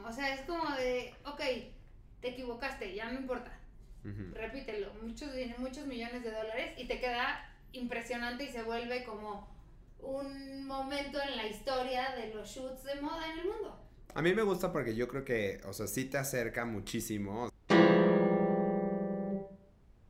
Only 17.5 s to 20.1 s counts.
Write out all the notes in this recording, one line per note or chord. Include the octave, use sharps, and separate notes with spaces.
E3 F3 G3 G#3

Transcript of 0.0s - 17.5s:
O sea, es como de, ok, te equivocaste, ya no importa. repítelo, muchos, muchos millones de dólares y te queda impresionante y se vuelve como un momento en la historia de los shoots de moda en el mundo. A mí me gusta porque yo creo que, o sea, sí te acerca muchísimo, o